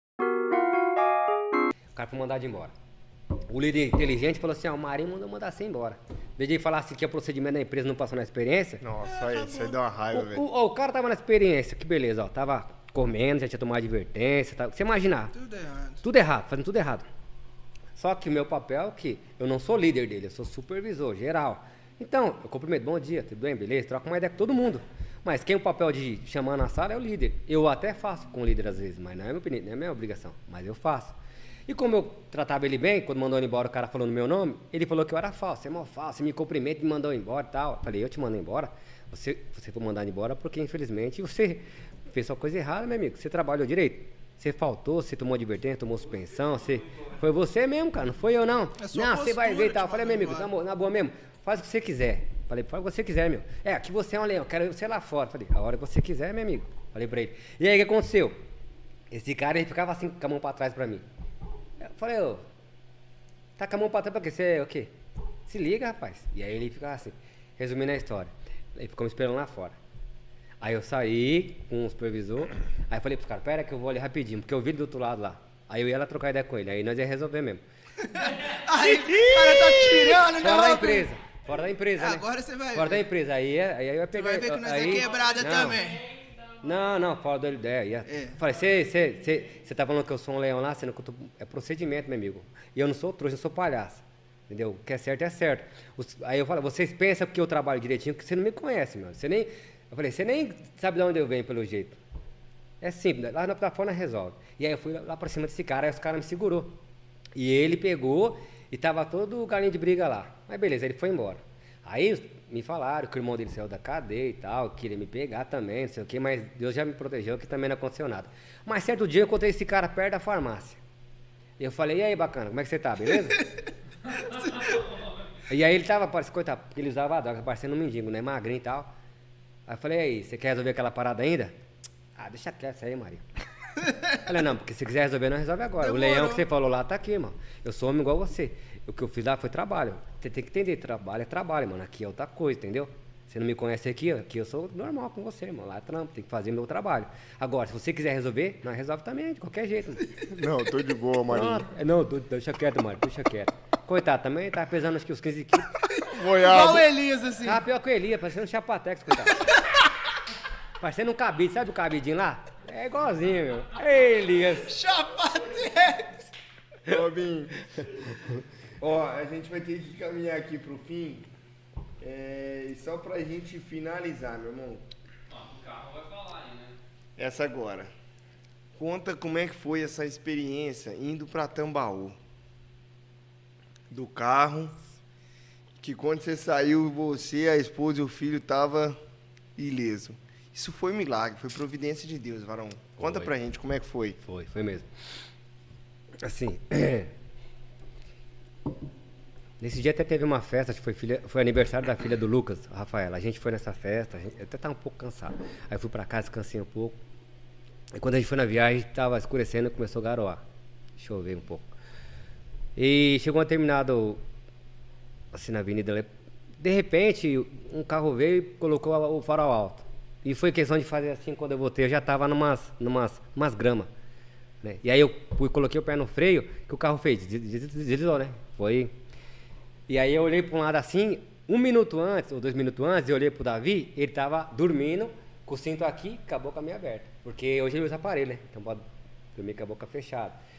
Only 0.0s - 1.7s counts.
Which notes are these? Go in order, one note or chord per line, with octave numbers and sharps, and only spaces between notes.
B3 F#4 G4 A#4
E4 F4 F5 F#5 F6
F#4 F5
D#5 F5 G#5 D6
G#4
C4 D4 F4 C#6 E6 C7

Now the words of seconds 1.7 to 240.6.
O cara foi mandado embora. O líder inteligente falou assim: ó, o Marinho mandou mandar você embora. Em vez de ele falar assim que o procedimento da empresa não passou na experiência, Nossa, aí, isso aí dá uma raiva, o, velho. o- ó, o cara tava na experiência, que beleza, ó, tava comendo, já tinha tomado advertência, tá, você imaginar, Tudo errado. tudo errado, fazendo tudo errado. Só que o meu papel é que eu não sou líder dele, eu sou supervisor geral. Então, eu cumprimento, bom dia, tudo bem, beleza, troco uma ideia com todo mundo. Mas quem é o papel de chamar na sala é o líder. Eu até faço com o líder às vezes, mas não é minha, opinião, não é minha obrigação, mas eu faço. E como eu tratava ele bem, quando mandou ele embora, o cara falou no meu nome, ele falou que eu era falso, é mal falso, me cumprimenta e me mandou embora e tal. Eu falei, eu te mando embora? Você, você foi mandado embora porque, infelizmente, você fez sua coisa errada, meu amigo. Você trabalhou direito. Você faltou, você tomou advertência, tomou suspensão, você. Foi você mesmo, cara, não foi eu não. É não, você vai ver e tal. te Falei, meu amigo, na, boa- na boa mesmo, faz o que você quiser. Falei, faz o que você quiser, meu. É, aqui você é um leão, quero você lá fora. Falei, a hora que você quiser, meu amigo. Falei pra ele. E aí, o que aconteceu? Esse cara, ele ficava assim, com a mão pra trás pra mim. Eu falei, ô, tá com a mão pra trás pra quê? Você é o quê? Se liga, rapaz. E aí ele ficava assim, resumindo a história. Ele ficou me esperando lá fora. Aí eu saí com o supervisor, aí eu falei pros caras, pera que eu vou ali rapidinho, porque eu vi do outro lado lá. Aí eu ia lá trocar ideia com ele, aí nós ia resolver mesmo. Aí, o cara tá tirando, Fora da empresa. Fora da empresa, né? Agora você vai Fora ver. da empresa. Aí, aí eu ia Você pegar. vai ver que nós aí, é quebrada não, também. Não, não, fora da ideia. Ia. É. Falei, você tá falando que eu sou um leão lá, sendo que eu tô, é procedimento, meu amigo. E eu não sou trouxa, não sou palhaço. Entendeu? O que é certo é certo. Os- aí eu falo, vocês pensam que eu trabalho direitinho, que você não me conhece, meu. Você nem. Eu falei, você nem sabe de onde eu venho, pelo jeito. É simples, lá na plataforma resolve. E aí eu fui lá, lá pra cima desse cara, aí os caras me segurou. E ele pegou e tava todo o galinho de briga lá. Mas beleza, ele foi embora. Aí me falaram que o irmão dele saiu da cadeia e tal, queria me pegar também, não sei o quê, mas Deus já me protegeu que também não aconteceu nada. Mas certo dia eu encontrei esse cara perto da farmácia. E eu falei, e aí, bacana, como é que você tá, beleza? e aí ele tava, coitado, porque ele usava droga, parecendo um mendigo, né? Magrinho e tal. Aí eu falei, e aí, você quer resolver aquela parada ainda? Ah, deixa quieto isso aí, Maria. Falei, não, porque se quiser resolver, não resolve agora. O Demorou. leão que você falou lá tá aqui, mano. Eu sou homem igual você. O que eu fiz lá foi trabalho. Você tem que entender, trabalho é trabalho, mano. Aqui é outra coisa, entendeu? Você não me conhece aqui, aqui eu sou normal com você, mano. Lá é trampo, tem que fazer meu trabalho. Agora, se você quiser resolver, nós resolve também, de qualquer jeito. mano. Não, tô de boa, Marinho. Pronto. É, Não, tô- deixa quieto, mano, deixa quieto. Coitado, também tá pesando acho que uns 15 quilos. Igual o Boiado. Elias, assim. Ah, pior que o Elias, parecendo um chapatex, coitado. parecendo um cabide, sabe o cabidinho lá? É igualzinho, meu. Ei, Elias. Chapatex. Robin. Ó, a gente vai ter que caminhar aqui pro fim. É, e só pra gente finalizar, meu irmão. O carro vai falar aí, né? Essa agora. Conta como é que foi essa experiência indo pra Tambaú. Do carro. Que quando você saiu, você, a esposa e o filho tava ileso. Isso foi um milagre, foi providência de Deus, varão. Conta Foi. pra gente como é que foi. Foi, foi mesmo. Assim. Nesse dia até teve uma festa, acho que foi, filha, foi aniversário da filha do Lucas, Rafaela. A gente foi nessa festa, gente, até tava um pouco cansado. Aí fui pra casa, descansei um pouco. E quando a gente foi na viagem, tava escurecendo e começou a garoar. Chover um pouco. E chegou um determinado. Assim, na avenida. De repente, um carro veio e colocou o farol alto. E foi questão de fazer assim, quando eu voltei, eu já tava numas, numas, umas gramas. Né? E aí eu fui, coloquei o pé no freio, que o carro fez, des- des- deslizou, né? Foi. E aí eu olhei para um lado assim, um minuto antes, ou dois minutos antes, eu olhei pro Davi, ele tava dormindo, com o cinto aqui, com a boca meio aberta. Porque hoje ele usa aparelho, né? Então pode dormir com a boca fechada.